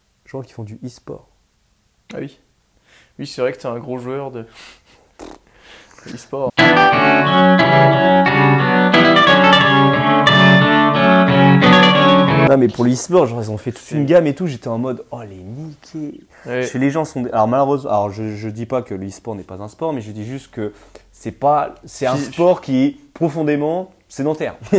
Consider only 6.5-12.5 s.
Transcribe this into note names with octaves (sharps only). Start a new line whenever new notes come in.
E3 B3 D4 E4
G4
D3 A3 C#4 F#4
F#3 C#4
C#3 E3 G3 C#4 E4
F#3 C#4
C#3 G3 D4 F#4
F#3 B3 D4
E3 G3 B3 E4
E4
D5
D3 F#3 C#4 C#5
A4
D5
C#3 G3 C#4 C#5
D3 A3 C#4
C#3 F#3 A3 D5
D3 A3 D4
F#3 A3 C#4
C#3 F#3 C#4
D3 F#3 B3 D4
C#5
D5
D3 F#3 C#4 C#5
C#3 E3 A3